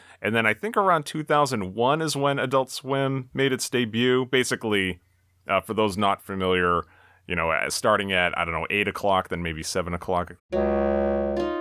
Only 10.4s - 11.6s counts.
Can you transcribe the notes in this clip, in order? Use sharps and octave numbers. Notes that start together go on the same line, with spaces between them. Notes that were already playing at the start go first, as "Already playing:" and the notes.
C#2 F#3
D#4 F4